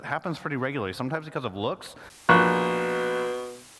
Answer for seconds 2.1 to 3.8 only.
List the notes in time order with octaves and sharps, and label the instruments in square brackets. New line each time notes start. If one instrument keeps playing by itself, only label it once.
[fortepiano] A#1 C#6 F#6 [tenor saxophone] B2